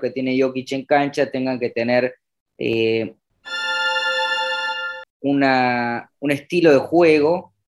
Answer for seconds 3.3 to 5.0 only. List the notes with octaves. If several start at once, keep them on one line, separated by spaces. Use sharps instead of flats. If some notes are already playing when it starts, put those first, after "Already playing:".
C5 A5 F6 A6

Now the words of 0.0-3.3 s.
que tiene Jokic en cancha tengan que tener eh,